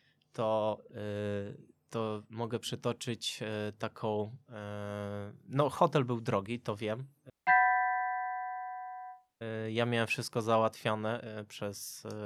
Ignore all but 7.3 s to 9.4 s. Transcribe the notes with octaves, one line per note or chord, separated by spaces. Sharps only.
F#5 B5 G6 A6 B6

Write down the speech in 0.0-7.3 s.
to, yy, to mogę przytoczyć yy, taką. Yy, no, hotel był drogi, to wiem.